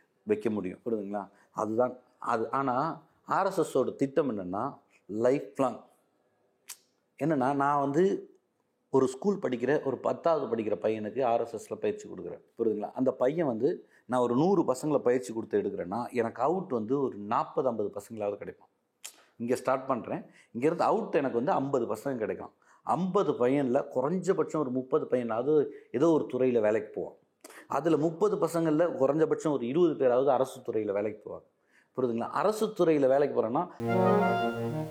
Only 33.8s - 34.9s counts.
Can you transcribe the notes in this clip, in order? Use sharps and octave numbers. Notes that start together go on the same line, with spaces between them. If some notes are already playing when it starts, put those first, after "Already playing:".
Already playing: A#2
F#3 F5
G#3 D#5
A#2 F5
A#2
A#2
D#3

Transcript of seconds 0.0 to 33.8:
வைக்க முடியும். புரியுதுங்களா? அதுதான். அது ஆனால் ஆர்எஸ்எஸோட திட்டம் என்னென்னா லைஃப் லாங் என்னென்னா நான் வந்து ஒரு ஸ்கூல் படிக்கிற ஒரு பத்தாவது படிக்கிற பையனுக்கு ஆர்எஸ்எஸில் பயிற்சி கொடுக்குறேன். புரியுதுங்களா? அந்த பையன் வந்து நான் ஒரு நூறு பசங்களை பயிற்சி கொடுத்து எடுக்கிறேன்னா எனக்கு அவுட் வந்து ஒரு நாற்பது ஐம்பது பசங்களாவது கிடைக்கும். இங்கே ஸ்டார்ட் பண்ணுறேன் இங்கேருந்து அவுட் எனக்கு வந்து ஐம்பது பசங்க கிடைக்கும். ஐம்பது பையனில் குறைஞ்சபட்சம் ஒரு முப்பது பையனாவது ஏதோ ஒரு துறையில் வேலைக்கு போவான். அதில் முப்பது பசங்களில் குறைஞ்சபட்சம் ஒரு இருபது பேராவது அரசு துறையில் வேலைக்கு போவாங்க. புரியுதுங்களா அரசு துறையில் வேலைக்கு போகிறேன்னா